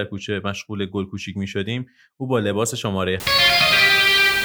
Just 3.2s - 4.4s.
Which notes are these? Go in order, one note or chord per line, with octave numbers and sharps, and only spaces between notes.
C#5
F4
F5
D#5
G4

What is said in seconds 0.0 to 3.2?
کوچه مشغول گل کوچیک می شدیم او با لباس شماره